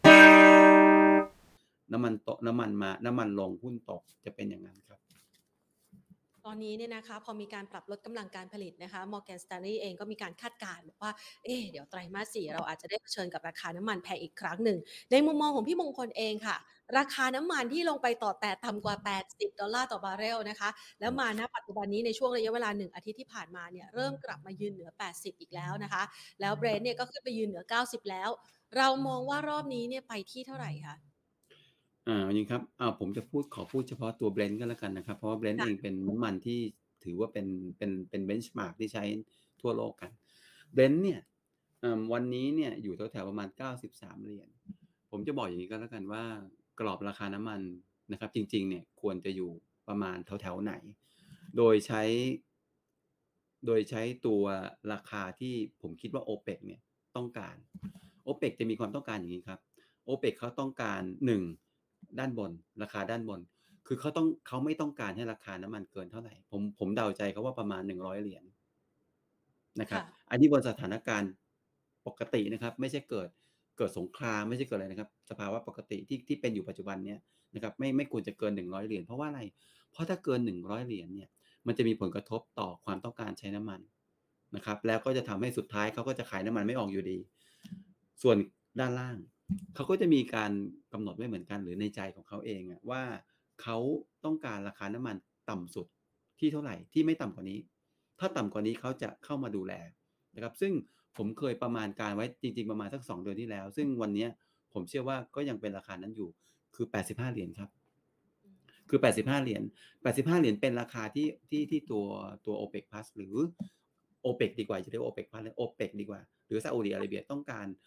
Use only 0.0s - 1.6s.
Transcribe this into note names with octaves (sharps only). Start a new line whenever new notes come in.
G3 D#4